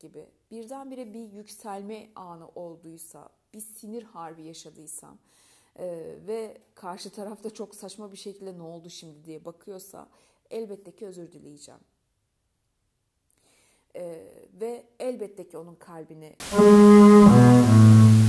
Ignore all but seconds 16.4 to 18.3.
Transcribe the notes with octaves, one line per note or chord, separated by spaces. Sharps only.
G#3
B2
A2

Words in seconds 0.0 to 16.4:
gibi birdenbire bir yükselme anı olduysa, bir sinir harbi yaşadıysam e, ve karşı tarafta çok saçma bir şekilde ne oldu şimdi diye bakıyorsa elbette ki özür dileyeceğim. Ee, ve elbette ki onun kalbini